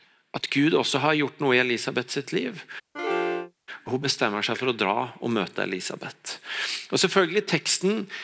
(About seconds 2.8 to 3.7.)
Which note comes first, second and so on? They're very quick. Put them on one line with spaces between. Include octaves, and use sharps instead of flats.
D4 F4 A4 G4 F3